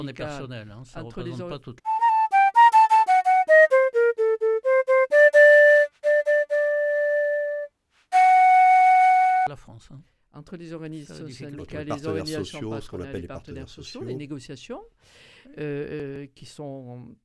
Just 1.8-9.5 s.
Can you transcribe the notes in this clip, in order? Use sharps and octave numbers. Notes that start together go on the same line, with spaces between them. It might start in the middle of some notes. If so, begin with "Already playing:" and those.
A5
A#5
A5
G5
A#5
A5
A5
F#5
F#5
D#5
C5
A#4
A4
A4
C5
C5
D5
D5
D5
D5
D5
F#5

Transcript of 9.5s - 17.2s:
la France. Hein. Entre les organisations syndicales, les, les organisations sociaux, patronales, les partenaires, sociaux, sociaux, les négociations, euh, euh, qui sont